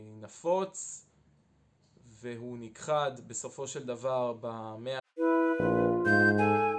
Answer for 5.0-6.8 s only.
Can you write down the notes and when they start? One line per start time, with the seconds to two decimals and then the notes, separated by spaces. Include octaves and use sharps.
5.18 E4 B4
5.59 A#1 F4
6.06 G#2 G6
6.38 A4 G#5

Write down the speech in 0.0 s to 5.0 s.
נפוץ והוא נכחד בסופו של דבר במאה